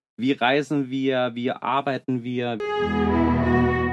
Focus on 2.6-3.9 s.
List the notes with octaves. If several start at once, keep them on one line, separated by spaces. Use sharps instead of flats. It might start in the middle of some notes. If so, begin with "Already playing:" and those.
Already playing: G#4
E2 B2 G#3 B3
E4
F#4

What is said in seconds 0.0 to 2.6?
Wie reisen wir? Wie arbeiten wir?